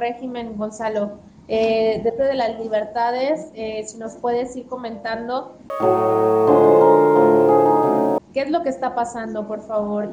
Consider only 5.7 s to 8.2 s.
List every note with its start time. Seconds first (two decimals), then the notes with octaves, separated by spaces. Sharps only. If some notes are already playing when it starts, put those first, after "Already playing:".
Already playing: C#5 D#5
5.80 A2 F#3 A3
6.47 D3 F3 G#3 C5
6.64 C5
6.81 A#4
7.15 A2 F3 A3
7.48 G#4
7.65 D#4
7.83 C#3 F#3 A3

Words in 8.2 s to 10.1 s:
qué es lo que está pasando, por favor.